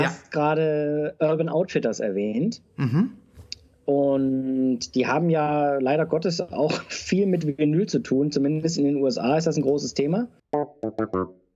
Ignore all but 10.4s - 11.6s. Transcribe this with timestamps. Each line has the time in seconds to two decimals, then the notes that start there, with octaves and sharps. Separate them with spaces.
10.53 D3
10.83 A2
10.99 A2
11.13 F#2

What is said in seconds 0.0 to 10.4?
hast gerade Urban Outfitters erwähnt. Mhm. Und die haben ja leider Gottes auch viel mit Vinyl zu tun. Zumindest in den USA ist das ein großes Thema.